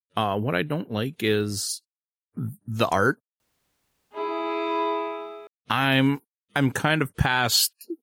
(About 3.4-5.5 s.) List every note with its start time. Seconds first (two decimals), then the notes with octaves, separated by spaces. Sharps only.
4.13 E4 G#4